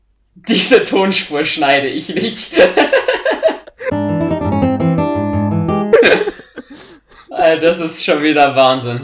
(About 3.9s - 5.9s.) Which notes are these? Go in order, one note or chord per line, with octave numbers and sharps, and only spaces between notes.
G#2 D4
E3
E4
G3 D#4
G#2 D4
C#4
G#2 C4
E3 C4
G3 D4
G#2
G#2
E3
G#3 G4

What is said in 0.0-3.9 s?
Diese Tonspur schneide ich nicht.